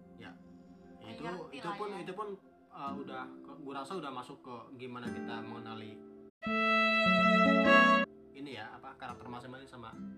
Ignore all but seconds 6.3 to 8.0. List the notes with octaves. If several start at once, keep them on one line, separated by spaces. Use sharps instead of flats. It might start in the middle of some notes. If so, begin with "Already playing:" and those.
A3 E5
F#3
F#3
A3
A3 C#4
B3 E4 C#5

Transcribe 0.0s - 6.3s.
Ya. Itu Ngerti itu pun ya. itu pun uh, udah gue rasa udah masuk ke gimana kita mengenali